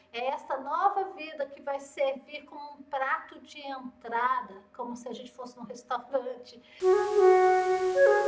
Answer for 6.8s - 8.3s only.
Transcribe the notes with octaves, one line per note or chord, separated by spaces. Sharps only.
F#4
G#4
G#4
F#4
C#5
G#4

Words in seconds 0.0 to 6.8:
É esta nova vida que vai servir como um prato de entrada, como se a gente fosse num restaurante